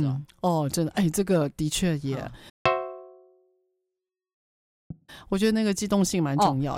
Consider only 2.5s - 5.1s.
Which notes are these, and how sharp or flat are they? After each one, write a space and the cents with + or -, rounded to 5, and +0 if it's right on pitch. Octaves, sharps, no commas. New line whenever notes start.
F#4 +0 C5 +0 E5 +0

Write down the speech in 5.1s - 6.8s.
我觉得那个机动性蛮重要的。